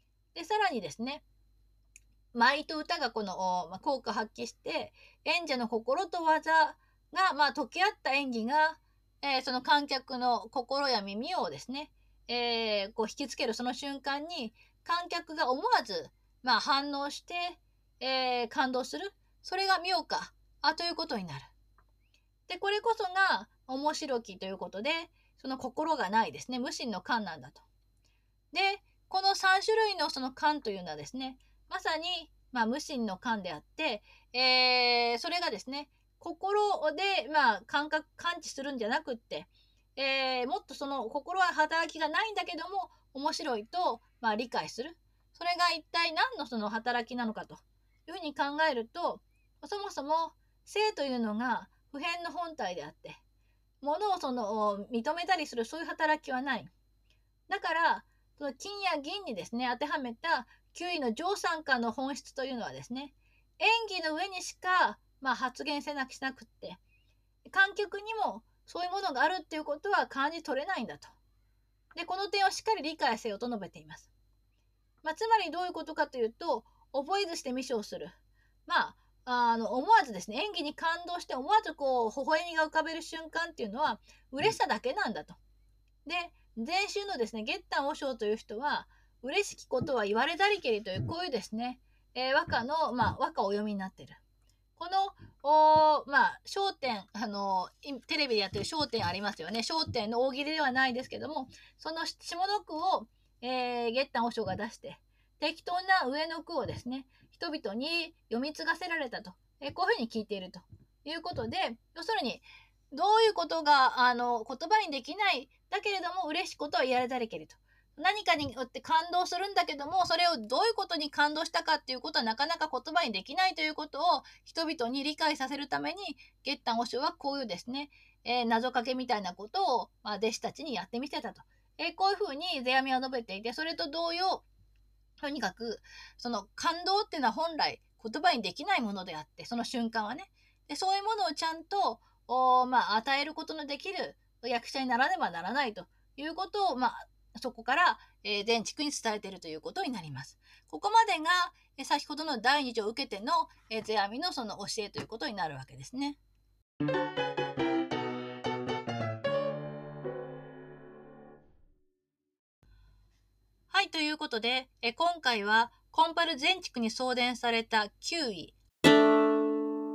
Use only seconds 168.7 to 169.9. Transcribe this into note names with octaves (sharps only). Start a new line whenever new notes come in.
A3 D4 E5